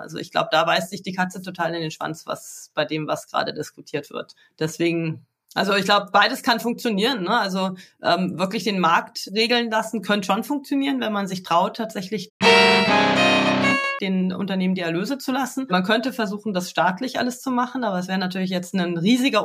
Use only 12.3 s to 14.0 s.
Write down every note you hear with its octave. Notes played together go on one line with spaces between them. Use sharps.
G3 A3 F#4 A#4 E5
G3 G#3 C4 D4
F4 D#5
C#5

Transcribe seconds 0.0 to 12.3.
Also ich glaube, da beißt sich die Katze total in den Schwanz, was bei dem, was gerade diskutiert wird. Deswegen also ich glaube, beides kann funktionieren. Ne? Also ähm, wirklich den Markt regeln lassen könnte schon funktionieren, wenn man sich traut, tatsächlich